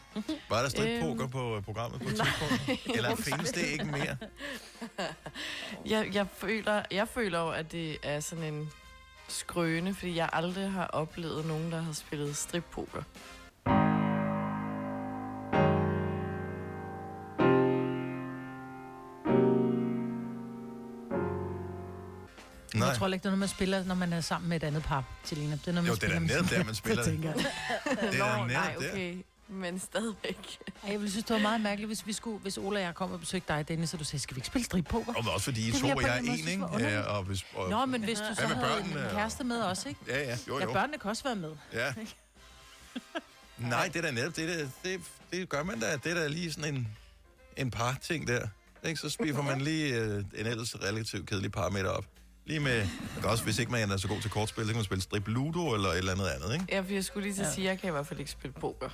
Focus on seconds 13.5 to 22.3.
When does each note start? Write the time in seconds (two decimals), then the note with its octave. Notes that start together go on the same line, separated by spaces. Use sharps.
13.66 G#1 G#2 D#3
15.53 F#2 D#3 G#3 C#4
17.39 C3 F3 C4 D#4
19.25 C3 F#3 A#3 D#4
21.11 F#2 C#3 F3